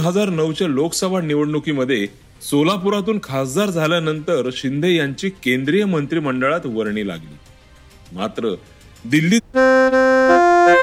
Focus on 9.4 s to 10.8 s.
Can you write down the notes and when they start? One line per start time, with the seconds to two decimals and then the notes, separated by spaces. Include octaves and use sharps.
9.55 C4
9.92 C4
10.29 F4
10.66 C5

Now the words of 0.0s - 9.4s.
हजार नऊच्या लोकसभा निवडणुकीमध्ये सोलापुरातून खासदार झाल्यानंतर शिंदे यांची केंद्रीय मंत्रिमंडळात वर्णी लागली. मात्र दिल्लीत